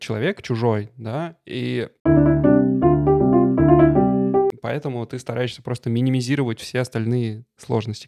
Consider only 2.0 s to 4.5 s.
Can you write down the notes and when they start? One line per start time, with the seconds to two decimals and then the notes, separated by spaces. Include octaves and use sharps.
2.05 D2 E4
2.16 D4
2.26 E4
2.44 C3 G3 D4
2.82 D2 F4
3.07 G4
3.20 C3 G3
3.33 F4
3.57 D2 E4
3.68 F4
3.79 E4
3.95 C3 G3 G4
4.34 G4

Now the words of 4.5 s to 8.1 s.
поэтому ты стараешься просто минимизировать все остальные сложности,